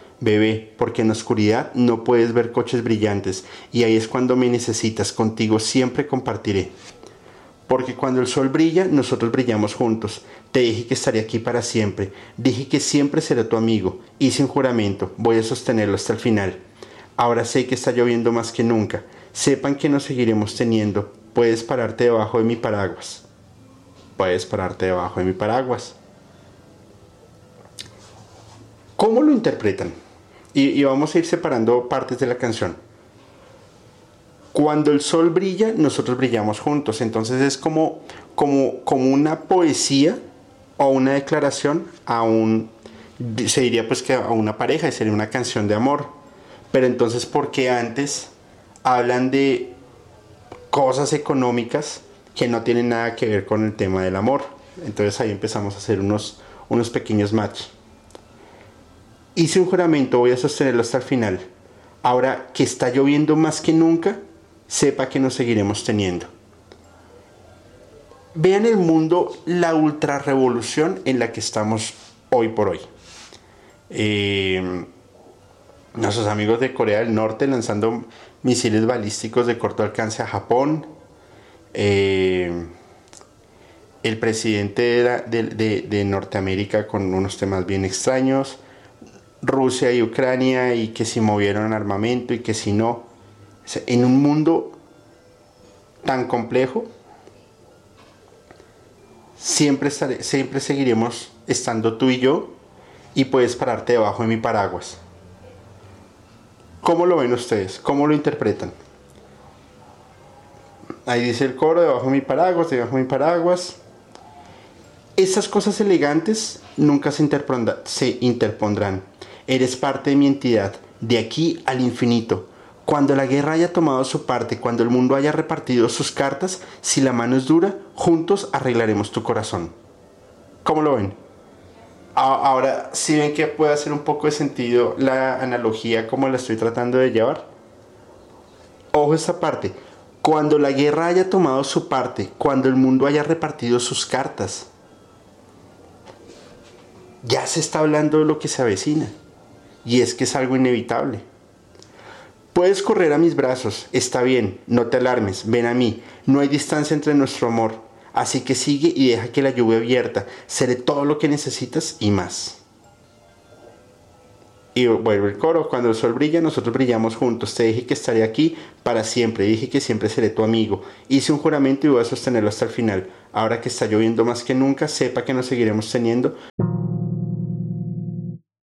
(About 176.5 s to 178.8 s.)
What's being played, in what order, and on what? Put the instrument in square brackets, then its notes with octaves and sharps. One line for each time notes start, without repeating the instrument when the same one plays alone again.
[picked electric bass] A#2 D#3 F3 F#3